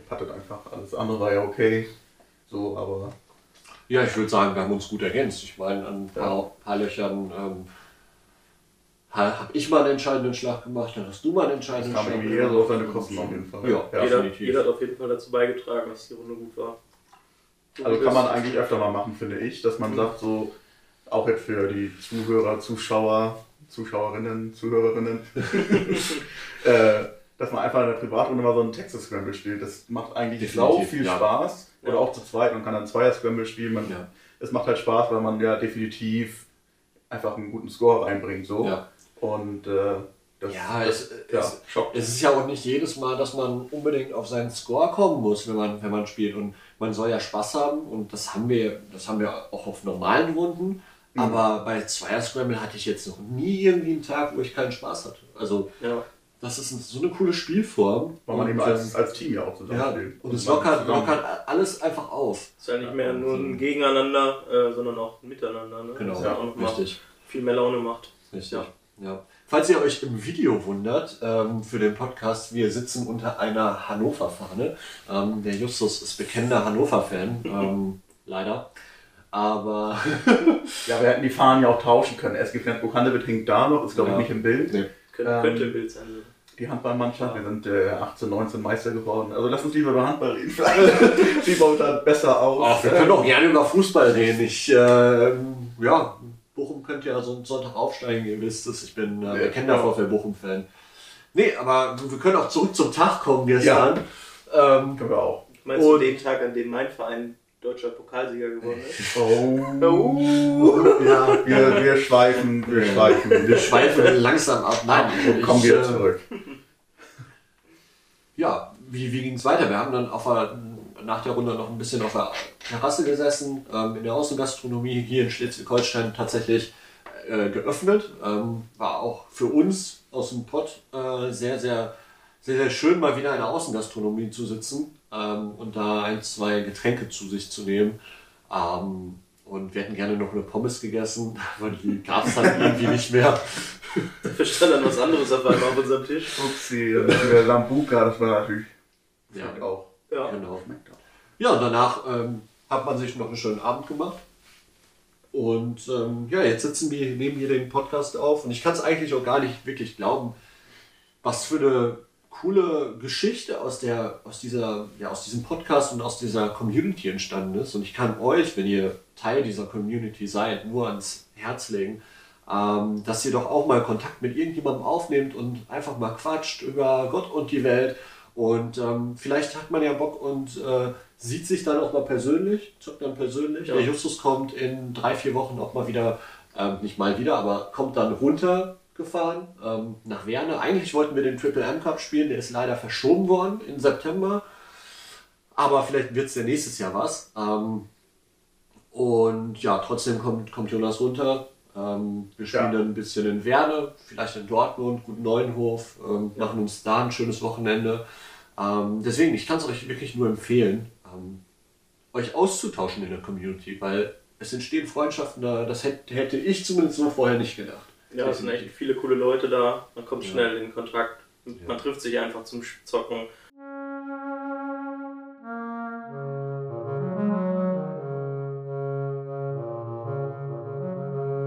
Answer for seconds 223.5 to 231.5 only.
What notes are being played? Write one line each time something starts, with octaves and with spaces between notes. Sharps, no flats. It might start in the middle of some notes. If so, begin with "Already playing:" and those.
C#4
A#3
C#3
A#2
C#3
F#3
G#3
F#3
F#3
D#3
C#3
C#3
C#3
A#2
A#2
C#3
C#3
A#2
C#3
F#3
C#3
C#3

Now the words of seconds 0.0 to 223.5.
gepattet einfach. Alles andere war ja okay. So, aber Ja, ich würde sagen, wir haben uns gut ergänzt. Ich meine, an ein paar, paar Löchern ähm, habe ich mal einen entscheidenden Schlag gemacht, dann hast du mal einen entscheidenden kam Schlag irgendwie eher so auf seine Kosten auf jeden Fall. Ja, jeder, definitiv. jeder hat auf jeden Fall dazu beigetragen, dass die Runde gut war. Du Also kann man eigentlich öfter mal machen, finde ich, dass man sagt, so, auch jetzt für die Zuhörer, Zuschauer, Zuschauerinnen, Zuhörerinnen, äh, dass man einfach in der Privatrunde mal so einen Texas Scramble spielt. Das macht eigentlich Definitiv, sau viel ja. Spaß. Oder auch zu zweit, man kann dann Zweier Scramble spielen. Man, Ja. Es macht halt Spaß, weil man ja definitiv einfach einen guten Score reinbringt. So. Ja. Und äh, das, Ja, das es, ja, es, es ist ja auch nicht jedes Mal, dass man unbedingt auf seinen Score kommen muss, wenn man, wenn man spielt. Und man soll ja Spaß haben und das haben wir, das haben wir auch auf normalen Runden. Mhm. Aber bei Zweier Scramble hatte ich jetzt noch nie irgendwie einen Tag, wo ich keinen Spaß hatte. Also Ja, das ist so eine coole Spielform. Weil man Und, eben als, ähm, als Team ja auch zusammen ja, spielt. und es man lockert, lockert alles einfach auf. ist ja nicht mehr nur ein Gegeneinander, äh, sondern auch ein Miteinander. Ne? Genau, Das ja auch richtig. viel mehr Laune macht. Richtig. Ja. Ja. Falls ihr euch im Video wundert, ähm, für den Podcast, wir sitzen unter einer Hannover-Fahne. Ähm, der Justus ist bekennender Hannover-Fan, ähm, leider. Aber Ja, wir hätten die Fahnen ja auch tauschen können. SG Flensburg Handewitt hängt da noch, ist glaube ich Ja. nicht im Bild. Nee. Könnte, Ähm, könnte Bild sein. Die Handballmannschaft, wir sind äh, 18, 19 Meister geworden. Also lass uns lieber über Handball reden. Vielleicht sieht man da besser aus. Ach, wir können auch gerne über Fußball reden. Ich, ähm, ja, Bochum könnte ja so einen Sonntag aufsteigen, ihr wisst es. Ich bin äh, Ja. bekennender VfL Bochum-Fan. Nee, aber wir können auch zurück zum Tag kommen gestern. Ähm, Können wir auch. Meinst du den Tag, an dem mein Verein deutscher Pokalsieger geworden ist? Oh. ja, Wir, wir schweifen, wir Ja. Oh. schweifen. wir schweifen langsam ab. Nein, Kommen ich, wir äh, zurück. ja, wie, wie ging es weiter? Wir haben dann auf der, nach der Runde noch ein bisschen auf der Terrasse gesessen, ähm, in der Außengastronomie hier in Schleswig-Holstein tatsächlich äh, geöffnet. Ähm, war auch für uns aus dem Pott äh, sehr, sehr, sehr, sehr schön, mal wieder in der Außengastronomie zu sitzen ähm, und da ein, zwei Getränke zu sich zu nehmen. Ähm, und wir hätten gerne noch eine Pommes gegessen, aber die gab es dann irgendwie nicht mehr. Dafür stand dann was anderes auf einmal auf unserem Tisch. Upsi, der Lambuka, das war natürlich Ja, auch. Ja. genau. Ja, und danach ähm, hat man sich noch einen schönen Abend gemacht. Und ähm, ja, jetzt sitzen wir, nehmen hier den Podcast auf und ich kann es eigentlich auch gar nicht wirklich glauben, was für eine coole Geschichte aus, der, aus, dieser, ja, aus diesem Podcast und aus dieser Community entstanden ist. Und ich kann euch, wenn ihr Teil dieser Community seid, nur ans Herz legen, ähm, dass ihr doch auch mal Kontakt mit irgendjemandem aufnehmt und einfach mal quatscht über Gott und die Welt. Und ähm, vielleicht hat man ja Bock und äh, sieht sich dann auch mal persönlich, zockt dann persönlich. Ja. Der Justus kommt in drei, vier Wochen auch mal wieder, ähm, nicht mal wieder, aber kommt dann runtergefahren ähm, nach Werne. Eigentlich wollten wir den Triple M Cup spielen, der ist leider verschoben worden in September. Aber vielleicht wird es ja nächstes Jahr was. Ähm, und ja, trotzdem kommt, kommt Jonas runter. Ähm, wir spielen Ja. dann ein bisschen in Werne, vielleicht in Dortmund, Gut Neuenhof, ähm, machen uns da ein schönes Wochenende. Ähm, deswegen, ich kann es euch wirklich nur empfehlen, ähm, euch auszutauschen in der Community, weil es entstehen Freundschaften da, das hätte, hätte ich zumindest so vorher nicht gedacht. Ja, es sind echt viele coole Leute da. Man kommt Ja. schnell in Kontakt. Man trifft sich einfach zum Zocken.